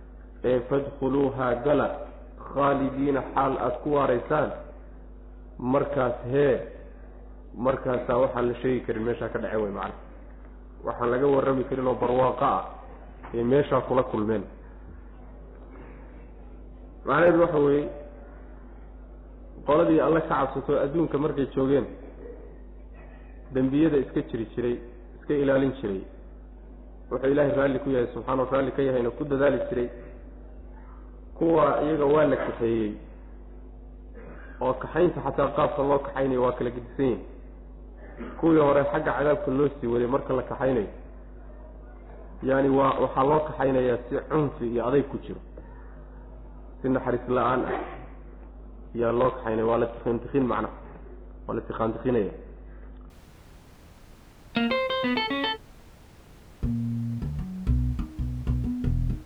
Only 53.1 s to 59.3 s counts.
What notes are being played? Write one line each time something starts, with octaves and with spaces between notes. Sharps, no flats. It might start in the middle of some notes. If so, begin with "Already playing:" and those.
A#3
C5
C5
B3
A4
C#4
A4
A#2
D2
F#3
B1
D#4
B1
B1
B3
E1
D#4